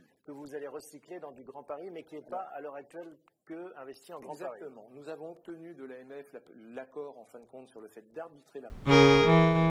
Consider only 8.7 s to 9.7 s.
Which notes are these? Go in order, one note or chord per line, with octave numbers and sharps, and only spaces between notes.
C#3 G#4 A#4
E3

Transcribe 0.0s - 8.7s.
que vous allez recycler dans du Grand Paris, mais qui n'est pas à l'heure actuelle que investi en Grand Paris. Exactement. Nous avons obtenu de l'AMF l'accord en fin de compte sur le fait d'arbitrer la